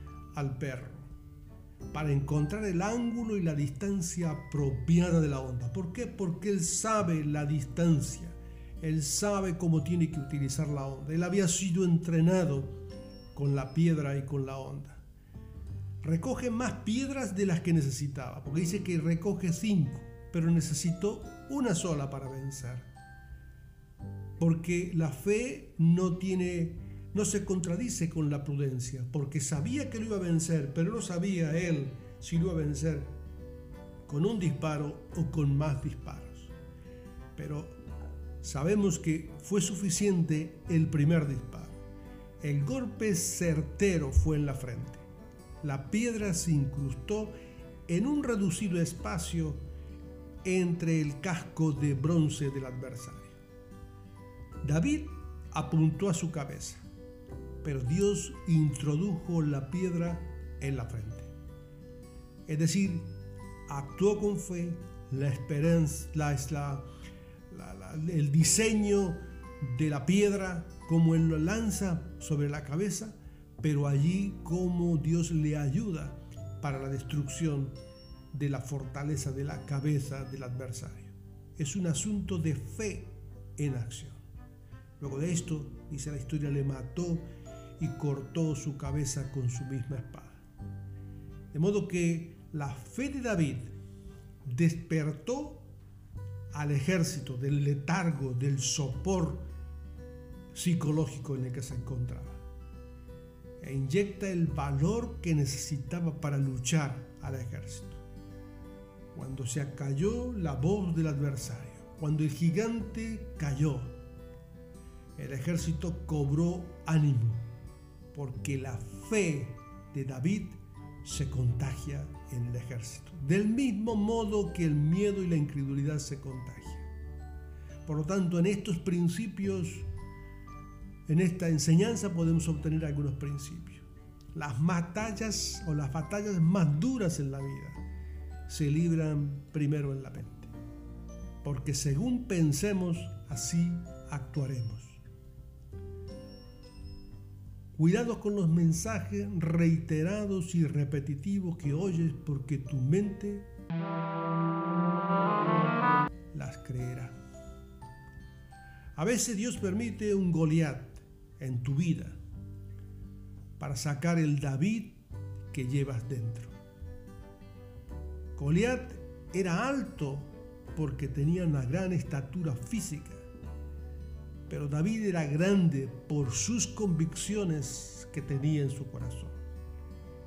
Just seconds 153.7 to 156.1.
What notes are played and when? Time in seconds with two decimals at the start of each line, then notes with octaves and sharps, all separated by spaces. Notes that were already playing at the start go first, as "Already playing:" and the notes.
Already playing: E3
153.79 G3
153.97 E3
154.53 F3
155.07 D#3 G3
155.27 G#3
155.45 A3
155.64 D3 A#3
155.81 B3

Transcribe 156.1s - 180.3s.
las creerá. A veces Dios permite un Goliat en tu vida para sacar el David que llevas dentro. Goliat era alto porque tenía una gran estatura física, pero David era grande por sus convicciones que tenía en su corazón.